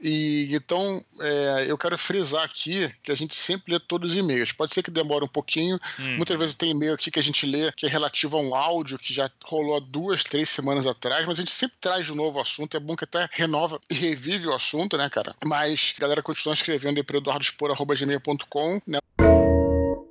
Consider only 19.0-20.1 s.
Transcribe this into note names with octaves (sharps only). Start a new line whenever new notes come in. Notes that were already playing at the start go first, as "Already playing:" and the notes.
D#1 G#1 E2 C#4 E4 A4 A#4 E5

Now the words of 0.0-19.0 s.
E então é, eu quero frisar aqui que a gente sempre lê todos os e-mails. Pode ser que demore um pouquinho. Uhum. Muitas vezes tem e-mail aqui que a gente lê que é relativo a um áudio que já rolou duas, três semanas atrás, mas a gente sempre traz de novo o assunto. É bom que até renova e revive o assunto, né, cara? Mas a galera continua escrevendo aí para eduardospor.gmail.com, né?